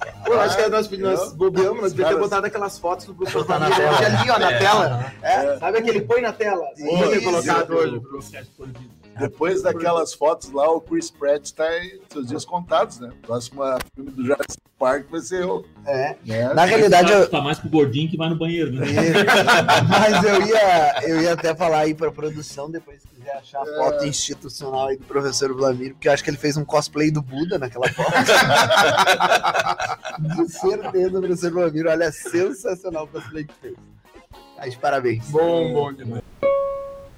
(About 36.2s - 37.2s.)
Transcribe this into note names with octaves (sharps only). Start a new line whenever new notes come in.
C#5